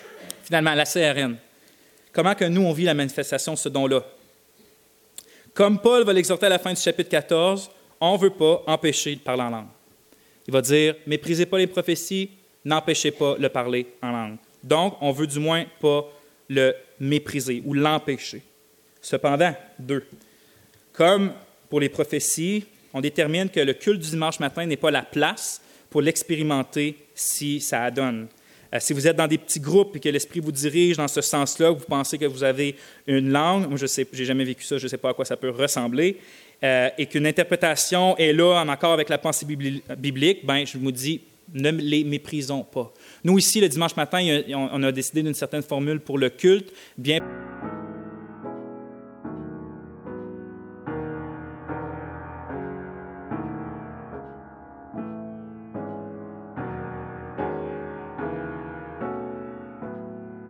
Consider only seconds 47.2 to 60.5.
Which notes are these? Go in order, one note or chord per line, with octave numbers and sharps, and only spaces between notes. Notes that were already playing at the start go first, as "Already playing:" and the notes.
Already playing: C#2 B2 F#3 C#4 F#4
G#2 E3 A3 D#4 A4
B2 G#3 C#4 E4
E1 D#2 D#3 F#3 A3
G#2 F#3 B3
E1 D#2 D#3
E1 E2 D#3
C#2 C#3 F#3
E1 D#2 D#3 A3 E4
C#2 C#3 G#3
A2 E3 A3
G#1 G#2 E3 G#3 C#4
E1 D#2 D#3 F#3
E2 D#3 G#3 C#4 F#4
D#2 C#3 E3
B2 A3 C#4 F#4 A4
A2 F#3 B3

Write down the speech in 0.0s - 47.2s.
Finalement, la CRN. Comment que nous, on vit la manifestation de ce don-là? Comme Paul va l'exhorter à la fin du chapitre 14, on ne veut pas empêcher de parler en langue. Il va dire, méprisez pas les prophéties, n'empêchez pas le parler en langue. Donc, on veut du moins pas le mépriser ou l'empêcher. Cependant, deux, comme pour les prophéties, on détermine que le culte du dimanche matin n'est pas la place pour l'expérimenter si ça adonne. Euh, si vous êtes dans des petits groupes et que l'Esprit vous dirige dans ce sens-là, vous pensez que vous avez une langue, moi je sais, j'ai jamais vécu ça, je ne sais pas à quoi ça peut ressembler, euh, et qu'une interprétation est là en accord avec la pensée biblique, ben je vous dis, ne les méprisons pas. Nous, ici, le dimanche matin, on a décidé d'une certaine formule pour le culte, bien